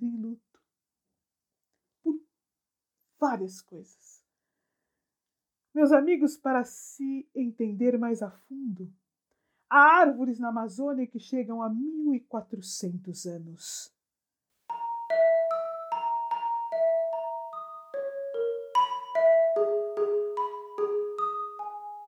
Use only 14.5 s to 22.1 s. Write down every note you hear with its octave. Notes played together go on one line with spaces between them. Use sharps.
A#5
E5
E6
A#5
A#5
E5
A#5
D#6
C#5
A#4
B5
E5
G#4
G#4
B5
G#4
D#6
G#5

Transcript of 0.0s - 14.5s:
em luto por várias coisas. Meus amigos, para se entender mais a fundo, há árvores na Amazônia que chegam a 1400 anos.